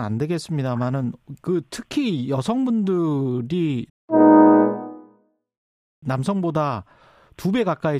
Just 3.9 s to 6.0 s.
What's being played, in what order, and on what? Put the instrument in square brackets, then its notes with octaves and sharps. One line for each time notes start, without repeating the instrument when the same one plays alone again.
[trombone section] A#2 G#3 B3 D#4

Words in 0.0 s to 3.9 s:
안 되겠습니다만은 그 특히 여성분들이